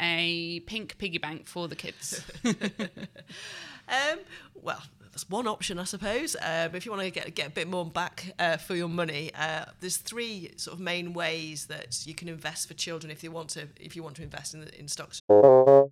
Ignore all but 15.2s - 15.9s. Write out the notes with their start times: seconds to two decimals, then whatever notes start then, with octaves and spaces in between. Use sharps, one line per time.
15.30 G#2
15.43 C#3
15.48 C3
15.67 C#3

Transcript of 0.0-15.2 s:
a pink piggy bank for the kids. um, well, that's one option, I suppose. But if you want to get get a bit more back uh, for your money, uh, there's three sort of main ways that you can invest for children if you want to if you want to invest in, in stocks